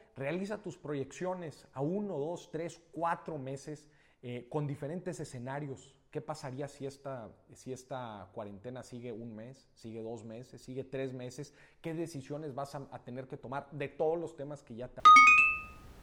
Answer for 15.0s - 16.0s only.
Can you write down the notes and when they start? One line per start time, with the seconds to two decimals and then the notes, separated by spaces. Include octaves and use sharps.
15.05 D#6
15.16 C#7
15.27 D#7
15.38 E7